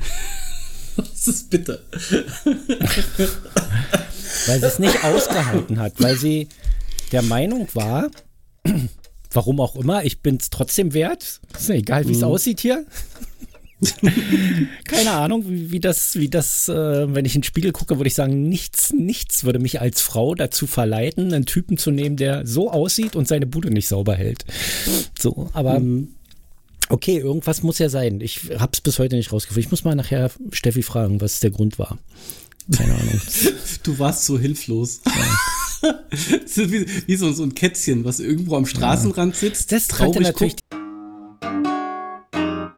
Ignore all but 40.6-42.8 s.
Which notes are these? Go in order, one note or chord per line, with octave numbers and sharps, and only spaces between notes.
G#2
G2 A#3
G#3 F#4
F2 G3 D#4 G#4 A#5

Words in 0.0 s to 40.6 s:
Das ist bitter. Weil sie es nicht ausgehalten hat, weil sie der Meinung war, warum auch immer, ich bin es trotzdem wert. Ist mir egal, wie es aussieht hier. Keine Ahnung, wie, wie das, wie das, äh, wenn ich in den Spiegel gucke, würde ich sagen, nichts, nichts würde mich als Frau dazu verleiten, einen Typen zu nehmen, der so aussieht und seine Bude nicht sauber hält. So, aber okay, irgendwas muss ja sein. Ich habe es bis heute nicht rausgefunden. Ich muss mal nachher Steffi fragen, was der Grund war. Keine Ahnung. Du warst so hilflos. Ist wie, wie so, so ein Kätzchen, was irgendwo am Straßenrand sitzt. Das könnte natürlich guckt.